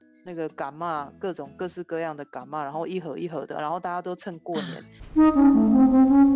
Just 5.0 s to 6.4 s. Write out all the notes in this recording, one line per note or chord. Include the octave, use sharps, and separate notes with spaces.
D#4
C#4
A3
C4
C4
C#4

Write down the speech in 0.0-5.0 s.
那个感冒，各种各式各样的感冒，然后一盒一盒的，然后大家都趁过年